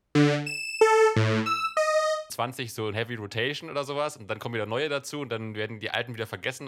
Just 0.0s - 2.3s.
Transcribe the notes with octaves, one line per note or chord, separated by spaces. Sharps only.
D3
E7
A4
A2
E6
D#5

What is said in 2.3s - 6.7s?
20, so in Heavy Rotation oder sowas. Und dann kommen wieder neue dazu und dann werden die alten wieder vergessen.